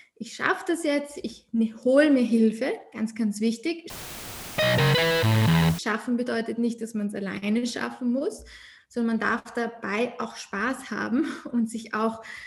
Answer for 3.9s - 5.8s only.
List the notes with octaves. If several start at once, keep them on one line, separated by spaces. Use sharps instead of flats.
B1 D#5
C#3 A#4
B4 E5
A2
E2